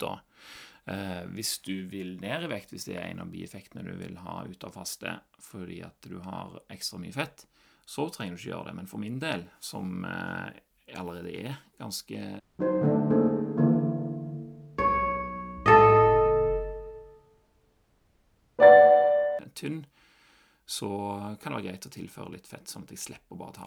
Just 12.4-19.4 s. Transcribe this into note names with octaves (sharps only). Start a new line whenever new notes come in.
F#3 D#4 C5
D3 A3 D4
A#3 C#4 D#4 G#4 A4 C5
D3 E3 A#3 E4
B1 C#5
A2 A4 D#5
F#1
B4 D5 F#5 A6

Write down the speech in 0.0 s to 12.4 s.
da. Eh, hvis du vil ned i vekt, hvis det er en av bieffektene du vil ha ut av faste fordi at du har ekstra mye fett, så trenger du ikke gjøre det. Men for min del, som eh, allerede er ganske